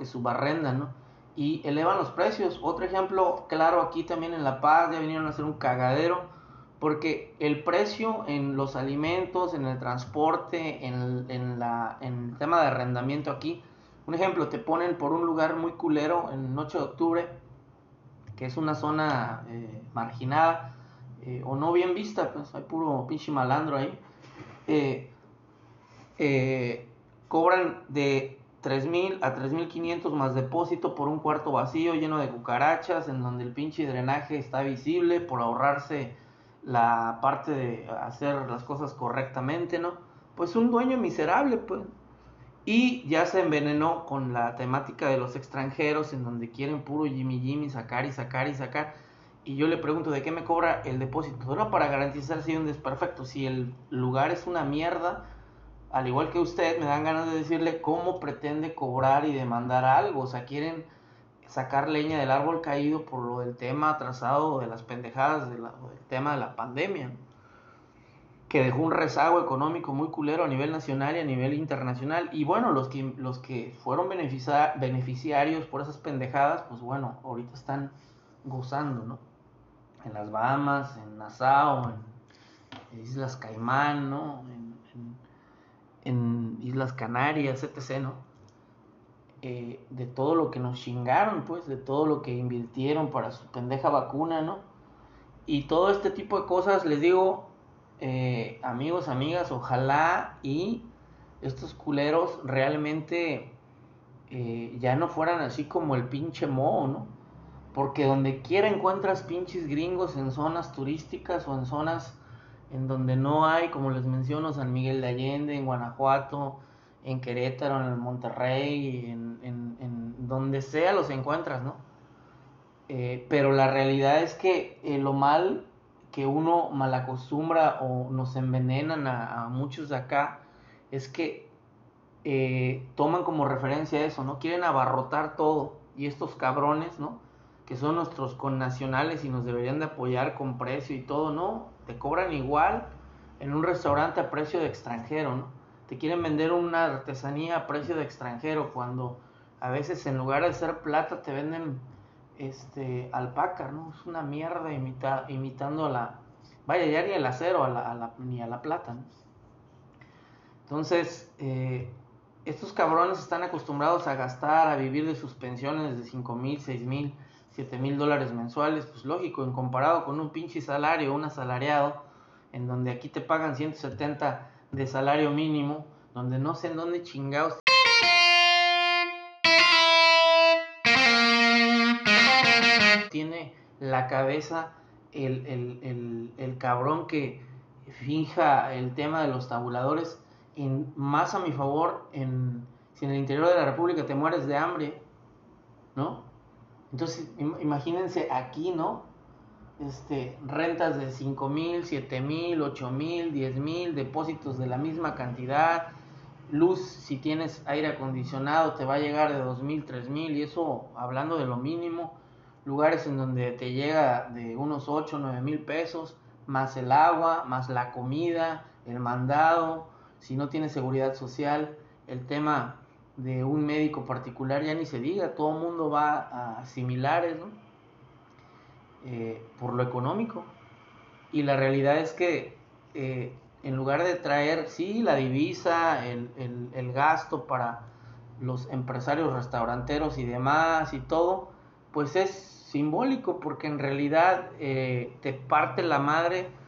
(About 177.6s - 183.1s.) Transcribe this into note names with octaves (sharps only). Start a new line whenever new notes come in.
C5
A#4
F4
E4
F4
E4
A#3
C4
A#3
G#3
A#3
C4
A#3
A#3
G#3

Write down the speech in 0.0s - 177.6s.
Que subarrendan, ¿no? Y elevan los precios. Otro ejemplo claro aquí también en La Paz, ya vinieron a hacer un cagadero, porque el precio en los alimentos, en el transporte, en, el tema de arrendamiento aquí, un ejemplo, te ponen por un lugar muy culero en 8 de octubre, que es una zona eh, marginada, eh, o no bien vista, pues hay puro pinche malandro ahí, eh, cobran de 3.000 a 3.500 más depósito por un cuarto vacío lleno de cucarachas, en donde el pinche drenaje está visible por ahorrarse la parte de hacer las cosas correctamente, ¿no? Pues un dueño miserable, pues. Y ya se envenenó con la temática de los extranjeros, en donde quieren puro Jimmy Jimmy sacar y sacar y sacar y yo le pregunto de qué me cobra el depósito. Solo para garantizar si un desperfecto. Si el lugar es una mierda, al igual que usted, me dan ganas de decirle cómo pretende cobrar y demandar algo. O sea, quieren sacar leña del árbol caído por lo del tema atrasado de las pendejadas del tema de la pandemia. Que dejó un rezago económico muy culero a nivel nacional y a nivel internacional. Y bueno, los que, los que fueron beneficiarios por esas pendejadas, pues bueno, ahorita están gozando, ¿no? en las Bahamas, en Nassau, en, Islas Caimán, ¿no? En, Islas Canarias, etc., ¿no? Eh, de todo lo que nos chingaron, pues, de todo lo que invirtieron para su pendeja vacuna, ¿no? Y todo este tipo de cosas, les digo, eh, amigos, amigas, ojalá y estos culeros realmente eh, ya no fueran así como el pinche moho, ¿no? Porque donde quiera encuentras pinches gringos en zonas turísticas o en zonas en donde no hay, como les menciono, San Miguel de Allende, en Guanajuato, en Querétaro, en Monterrey, en, donde sea los encuentras, ¿no? Eh, pero la realidad es que eh, lo mal que uno malacostumbra o nos envenenan a, muchos de acá es que eh, toman como referencia eso, ¿no? Quieren abarrotar todo y estos cabrones, ¿no? que son nuestros connacionales y nos deberían de apoyar con precio y todo, no, te cobran igual en un restaurante a precio de extranjero, ¿no? Te quieren vender una artesanía a precio de extranjero cuando a veces en lugar de ser plata te venden este alpaca, ¿no? Es una mierda imita, imitando a la vaya ya ni el acero a la, ni a la plata, ¿no? Entonces, eh, estos cabrones están acostumbrados a gastar, a vivir de sus pensiones de 5 mil, 6 mil, 7 mil dólares mensuales, pues lógico, en comparado con un pinche salario, un asalariado, en donde aquí te pagan 170 de salario mínimo, donde no sé en dónde chingados